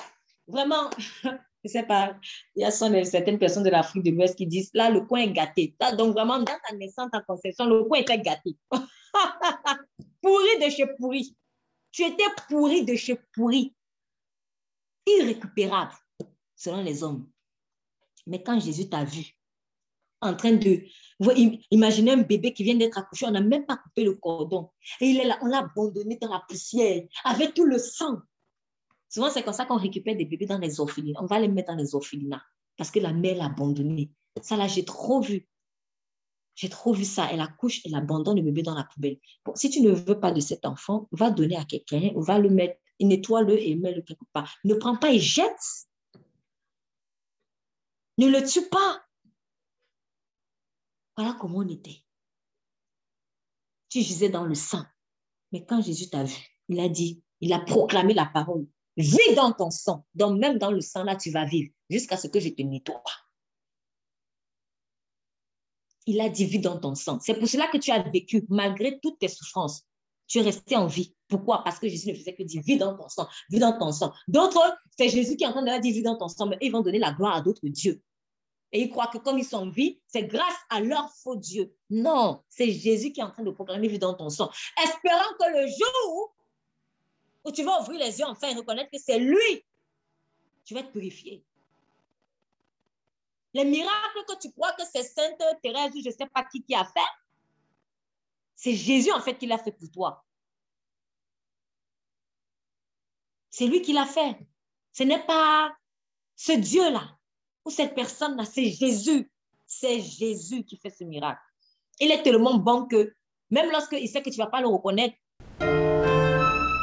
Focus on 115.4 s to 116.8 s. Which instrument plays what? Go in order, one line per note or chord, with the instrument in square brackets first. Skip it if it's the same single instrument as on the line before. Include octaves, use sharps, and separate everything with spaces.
[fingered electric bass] F#1 C2 D#3 [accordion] D3 [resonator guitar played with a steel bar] F4 D#5
[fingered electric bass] F1 D#3 C#4 [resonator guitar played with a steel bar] A2 A3 [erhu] C5
[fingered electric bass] B1 [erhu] E6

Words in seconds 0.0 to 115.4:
vraiment, je sais pas, il y a certaines personnes de l'Afrique de l'Ouest qui disent, là, le coin est gâté. Donc, vraiment, dans ta naissance, ta conception, le coin était gâté. pourri de chez pourri. Tu étais pourri de chez pourri. Irrécupérable, selon les hommes. Mais quand Jésus t'a vu, en train de... Imaginez un bébé qui vient d'être accouché, on n'a même pas coupé le cordon. Et il est là, on l'a abandonné dans la poussière, avec tout le sang. Souvent, c'est comme ça qu'on récupère des bébés dans les orphelinats. On va les mettre dans les orphelinats parce que la mère l'a abandonné. Ça, là, j'ai trop vu. J'ai trop vu ça. Elle accouche, elle abandonne le bébé dans la poubelle. Bon, si tu ne veux pas de cet enfant, va donner à quelqu'un, va le mettre, nettoie-le et mets-le quelque part. Ne prends pas et jette. Ne le tue pas. Voilà comment on était. Tu gisais dans le sang. Mais quand Jésus t'a vu, il a dit, il a proclamé la parole. Vis dans ton sang. Donc même dans le sang, là, tu vas vivre jusqu'à ce que je te nettoie. Il a dit, vis dans ton sang. C'est pour cela que tu as vécu, malgré toutes tes souffrances. Tu es resté en vie. Pourquoi? Parce que Jésus ne faisait que dire, vis dans ton sang, vis dans ton sang. D'autres, c'est Jésus qui est en train de leur dire, vis dans ton sang, mais ils vont donner la gloire à d'autres dieux. Et ils croient que comme ils sont en vie, c'est grâce à leur faux Dieu. Non, c'est Jésus qui est en train de proclamer vie dans ton sang. Espérant que le jour où tu vas ouvrir les yeux enfin et reconnaître que c'est lui, tu vas être purifié. Les miracles que tu crois que c'est Sainte Thérèse ou je ne sais pas qui qui a fait, c'est Jésus en fait qui l'a fait pour toi. C'est lui qui l'a fait. Ce n'est pas ce Dieu-là ou cette personne-là, c'est Jésus. C'est Jésus qui fait ce miracle. Il est tellement bon que même lorsqu'il sait que tu ne vas pas le reconnaître,